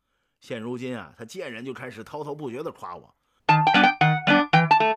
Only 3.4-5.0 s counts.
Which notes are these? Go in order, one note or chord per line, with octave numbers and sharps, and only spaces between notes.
D#3 A5
G5
G3 B3 D4
G5
D#3 F#5
G3 B3 D4
E3 G5
A5
A3